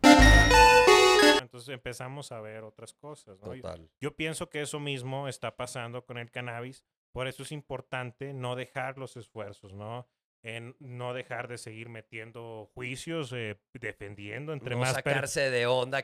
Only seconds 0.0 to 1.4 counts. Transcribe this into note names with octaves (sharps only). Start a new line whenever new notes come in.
C4 D4 F5
G#1 A#6
B4 A5
F#4 G#4
D4 G#6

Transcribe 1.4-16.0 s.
Entonces empezamos a ver otras cosas, ¿no? Total. Yo pienso que eso mismo está pasando con el cannabis, por eso es importante no dejar los esfuerzos, ¿no? En no dejar de seguir metiendo juicios, eh, defendiendo entre no más sacarse de onda